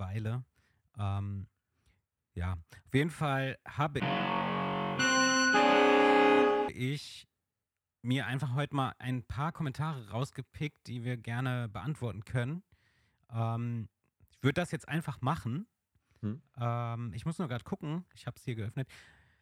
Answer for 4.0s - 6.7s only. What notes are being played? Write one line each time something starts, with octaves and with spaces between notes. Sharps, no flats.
F#2 C#3
C4 F#6
C4 D4 G#4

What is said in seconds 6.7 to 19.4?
ich mir einfach heute mal ein paar Kommentare rausgepickt, die wir gerne beantworten können. Ähm, ich würde das jetzt einfach machen. Hm. Ähm, ich muss nur gerade gucken, ich habe es hier geöffnet.